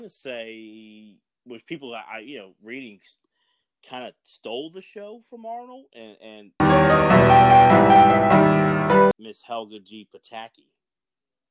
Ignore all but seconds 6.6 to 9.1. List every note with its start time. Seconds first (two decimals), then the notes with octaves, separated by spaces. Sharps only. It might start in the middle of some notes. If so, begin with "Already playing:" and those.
Already playing: E2 D#3 G3 G4
6.70 C#5
6.90 D#5
7.10 E2 B2 G3 E5
7.30 G5
7.50 G5
7.70 G#2 E3 G3 E5
7.90 G5
8.10 E5
8.30 D#2 D#3 G3 E5
8.90 G3 B4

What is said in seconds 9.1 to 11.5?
Miss Helga G. Pataki.